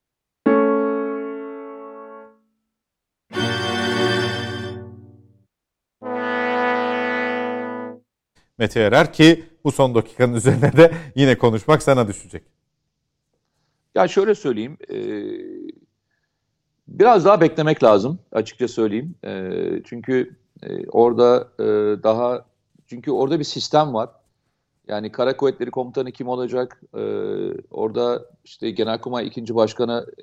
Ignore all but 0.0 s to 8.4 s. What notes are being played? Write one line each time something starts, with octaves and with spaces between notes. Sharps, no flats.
A3 C#4
G2 A#2 D4 F#4 G6 A6
A2 B3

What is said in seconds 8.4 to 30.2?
Mete Erer ki bu son dakikanın üzerine de yine konuşmak sana düşecek. Ya şöyle söyleyeyim. e, biraz daha beklemek lazım açıkça söyleyeyim. E, çünkü e, orada daha çünkü orada bir sistem var. Yani Kara Kuvvetleri Komutanı kim olacak? E, orada işte Genelkurmay ikinci Başkanı